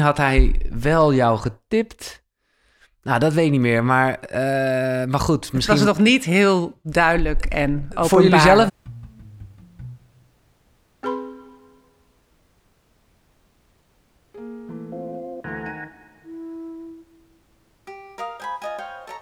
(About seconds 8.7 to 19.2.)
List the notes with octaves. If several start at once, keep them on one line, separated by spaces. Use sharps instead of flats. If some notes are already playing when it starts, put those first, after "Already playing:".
A#2
A3
G#2
G2
F3
B2
C4 G#4 B4 B5 C6
A#3 G#4
A#2 E3 A3
C4 F4
D2 E3 A3 F#5 G#5 A#5
D#3 D#7
E4
G4
A#4 F5 D#6
C5 G#5 B5
F4 D#5 G#5
C5 C#5 F5 G5
A4 C#5 A#5